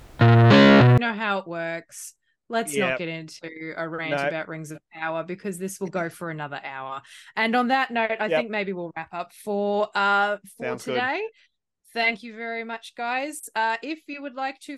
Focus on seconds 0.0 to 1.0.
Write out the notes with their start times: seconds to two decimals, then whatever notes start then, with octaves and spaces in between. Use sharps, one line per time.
0.21 A#2
0.50 G#3 C#4
0.80 B2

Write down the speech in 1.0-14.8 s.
know how it works. Let's Yeah. not get into a rant No. about Rings of Power because this will go for another hour. And on that note, I Yep. think maybe we'll wrap up for uh for Sounds good. Thank you very much, guys. Uh, if you would like to